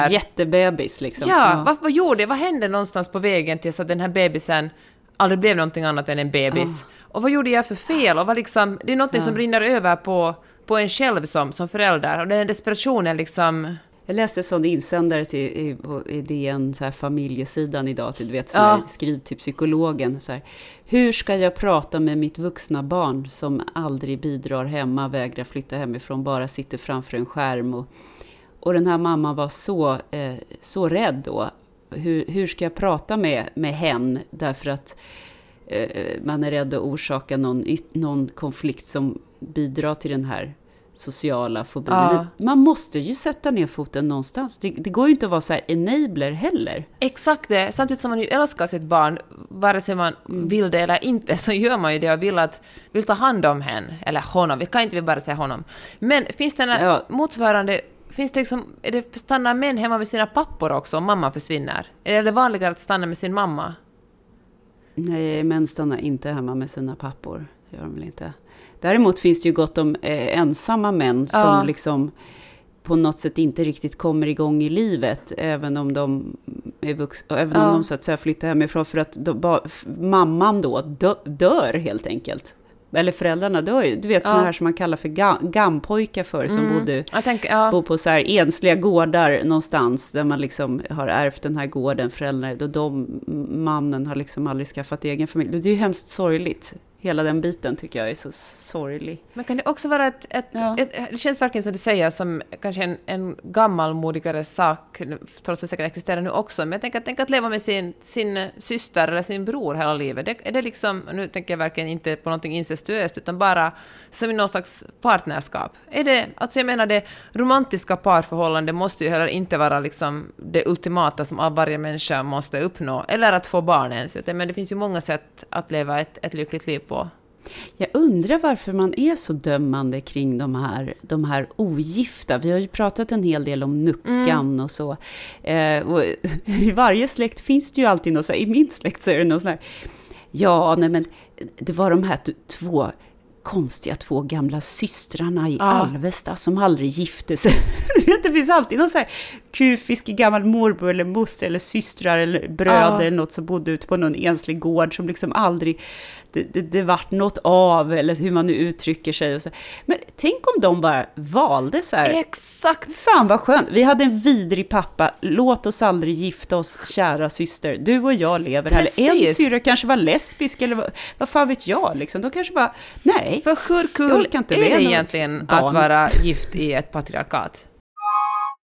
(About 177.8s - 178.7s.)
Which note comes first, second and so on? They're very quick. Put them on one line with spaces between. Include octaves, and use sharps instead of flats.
D#6 G#5 C6 C#6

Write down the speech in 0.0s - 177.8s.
en jättebebis liksom. Ja, Vad, vad gjorde? Vad hände någonstans på vägen tills att den här bebisen aldrig blev någonting annat än en bebis? Och vad gjorde jag för fel? Och vad liksom, det är någonting som rinner över på, på en själv som, som förälder. Och den här desperationen liksom... Jag läste en sån insändare till, i, i DN, så här familjesidan idag, till, du vet, ja. skriv till psykologen. Så här, Hur ska jag prata med mitt vuxna barn som aldrig bidrar hemma, vägrar flytta hemifrån, bara sitter framför en skärm? Och, och den här mamman var så, eh, så rädd då. Hur, hur ska jag prata med, med hen? Därför att eh, man är rädd att orsaka någon, någon konflikt som bidrar till den här sociala fobin. Ja. Man måste ju sätta ner foten någonstans. Det, det går ju inte att vara så här enabler heller. Exakt det, samtidigt som man ju älskar sitt barn, vare sig man Mm. vill det eller inte, så gör man ju det och vill, att, vill ta hand om hen, eller honom, vi kan inte vi bara säga honom. Men finns det en Ja. motsvarande, finns det liksom, är det stannar män hemma med sina pappor också om mamman försvinner? Är det vanligare att stanna med sin mamma? Nej, män stannar inte hemma med sina pappor. Det gör de väl inte. Däremot finns det ju gott om eh, ensamma män Ja. som liksom på något sätt inte riktigt kommer igång i livet, även om de är vux- även Ja. om de så att säga flyttar hemifrån, för att då, ba, mamman då dö, dör helt enkelt. Eller föräldrarna dör ju. Du vet Ja. sådana här som man kallar för ga, gampojkar för, som Mm. bodde tänker, ja. bor på så här ensliga gårdar någonstans där man liksom har ärvt den här gården, föräldrar, då de, mannen har liksom aldrig skaffat egen familj. Det är ju hemskt sorgligt. Hela den biten tycker jag är så sorglig. Men kan det också vara ett, ett, Ja. ett... Det känns verkligen som du säger som kanske en, en gammalmodigare sak, trots att det säkert existerar nu också. Men jag tänker, tänk att leva med sin, sin syster eller sin bror hela livet. Det, är det liksom, nu tänker jag verkligen inte på någonting incestuöst, utan bara som någon slags partnerskap. Är det, alltså jag menar det romantiska parförhållandet måste ju heller inte vara liksom det ultimata som varje människa måste uppnå, eller att få barn ens. Men det finns ju många sätt att leva ett, ett lyckligt liv på. Jag undrar varför man är så dömande kring de här, de här ogifta. Vi har ju pratat en hel del om nuckan och så. Eh, och I varje släkt finns det ju alltid något så här, i min släkt så är det något sån här, ja, nej men det var de här två konstiga två gamla systrarna i Ja. Alvesta som aldrig gifte sig. Det finns alltid någon så här kufisk gammal morbror eller moster eller systrar eller bröder Ja. eller något som bodde ute på någon enslig gård som liksom aldrig det, det, det vart något av, eller hur man nu uttrycker sig. Och så. Men tänk om de bara valde så här, Exakt! fan vad skönt, vi hade en vidrig pappa, låt oss aldrig gifta oss, kära syster, du och jag lever här. En syrra kanske var lesbisk, eller vad, vad fan vet jag, liksom. de kanske bara, nej. För hur kul är det egentligen barn. att vara gift i ett patriarkat?